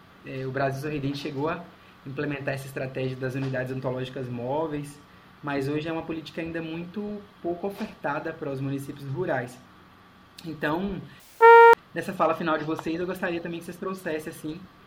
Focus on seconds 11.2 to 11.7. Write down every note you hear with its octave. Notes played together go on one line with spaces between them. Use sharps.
A#4